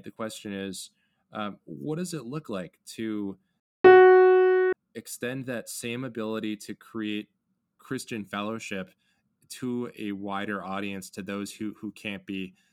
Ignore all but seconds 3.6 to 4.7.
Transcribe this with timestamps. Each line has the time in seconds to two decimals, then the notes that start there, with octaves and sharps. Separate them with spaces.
3.84 F#4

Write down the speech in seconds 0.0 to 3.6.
The question is um, what does it look like to